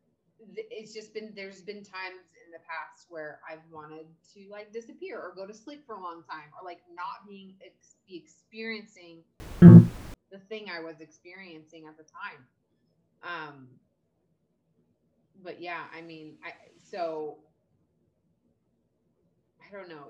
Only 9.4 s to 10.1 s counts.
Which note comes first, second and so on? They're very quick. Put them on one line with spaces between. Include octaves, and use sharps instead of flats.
F3 E3 A#2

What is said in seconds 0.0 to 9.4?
It's just been there's been times in the past where I've wanted to like disappear or go to sleep for a long time or like not being be experiencing